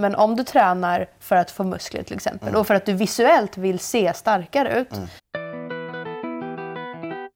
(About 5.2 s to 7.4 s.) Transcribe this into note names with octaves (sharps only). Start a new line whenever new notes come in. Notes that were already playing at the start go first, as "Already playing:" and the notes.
E3 D5
B3
E3 B4
B3
B4
B3 A4
B3 E4
E3 G4
B3 G4
B3 B4
E3
E4
B3 G4